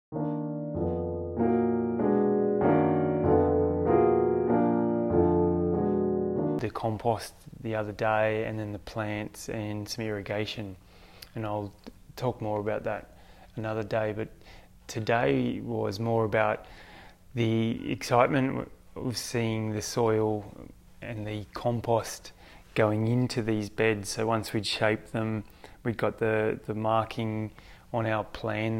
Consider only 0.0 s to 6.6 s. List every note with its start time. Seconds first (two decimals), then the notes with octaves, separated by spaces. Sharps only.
0.12 D#3 A#3 D4
0.74 F2 F3 B3
1.37 A#2 F#3 A#3 D#4
1.99 B2 G#3 D4 G#4
2.61 F#2 D#3 A#3 D4
3.23 F2 D3 F3 B3 F4
3.85 B2 A#3 F4 G#4
4.48 A#2 F3 A#3 D4
5.10 F2 D3 F3
5.72 B2 G#3 D4 F#4
6.36 D#3 F#3 A#3 D4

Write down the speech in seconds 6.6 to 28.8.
the compost the other day and then the plants and some irrigation and I'll talk more about that another day but today was more about the excitement of seeing the soil and the compost going into these beds. So once we'd shaped them, we'd got the, the marking on our plan